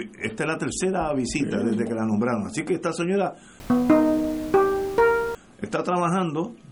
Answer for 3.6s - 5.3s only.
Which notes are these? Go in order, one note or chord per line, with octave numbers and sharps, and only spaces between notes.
B3
D#4
G4
A#4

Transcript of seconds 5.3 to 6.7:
está trabajando,